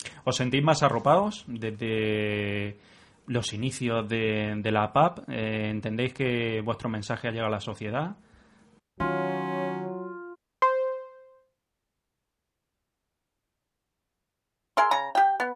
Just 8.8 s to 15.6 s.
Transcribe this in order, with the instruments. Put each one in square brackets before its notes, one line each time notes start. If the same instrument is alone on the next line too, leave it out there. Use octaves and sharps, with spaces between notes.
[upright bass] D#3 [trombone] F#3 [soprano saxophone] C#4 [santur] F4
[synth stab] C5
[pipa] G#4 A#4 E5 C6
C#3 A#5
G4 G5
B3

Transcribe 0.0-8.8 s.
¿Os sentís más arropados desde los inicios de, de la PAP? Eh, ¿Entendéis que vuestro mensaje ha llegado a la sociedad?